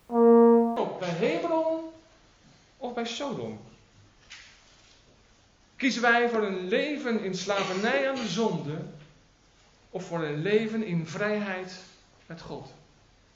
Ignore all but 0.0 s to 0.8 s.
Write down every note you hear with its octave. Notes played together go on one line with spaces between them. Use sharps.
A#3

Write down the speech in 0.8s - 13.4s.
op? Bij Hebron of bij Sodom? Kiezen wij voor een leven in slavernij aan de zonde of voor een leven in vrijheid met God?